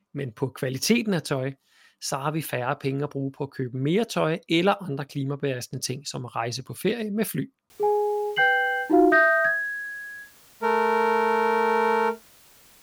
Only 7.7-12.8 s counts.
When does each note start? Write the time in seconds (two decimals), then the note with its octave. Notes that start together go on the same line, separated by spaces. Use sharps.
7.80 G#4 G#5
8.36 B4 G5 G6 C7 F#7
8.89 D#4 F4 F#4 F5
9.11 E5 D#6 G6 A#6
9.44 G#6
10.62 A3 A#4